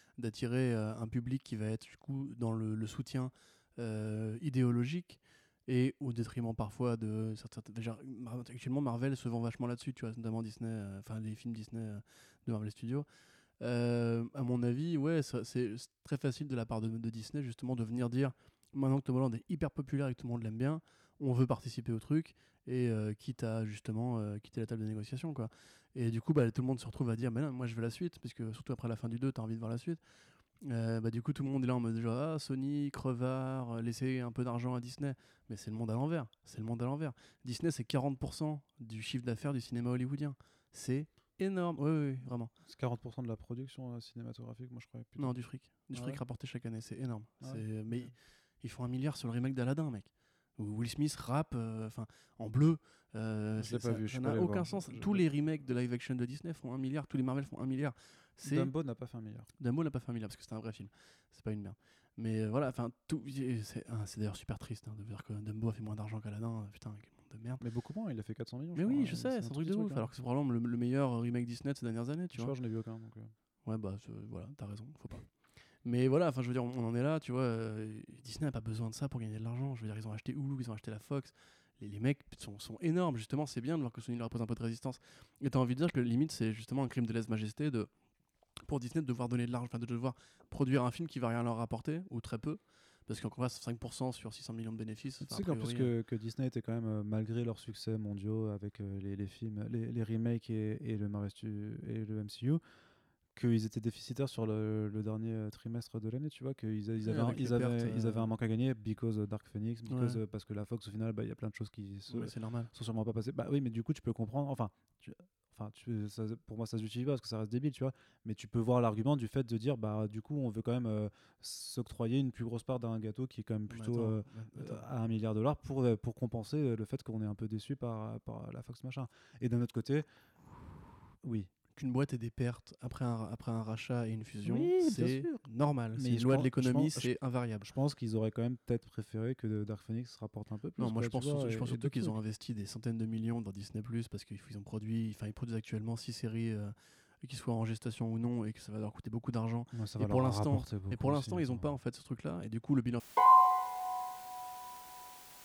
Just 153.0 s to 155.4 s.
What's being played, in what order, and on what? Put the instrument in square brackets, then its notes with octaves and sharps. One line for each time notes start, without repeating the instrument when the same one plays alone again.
[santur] F#5 G#5 B5 C6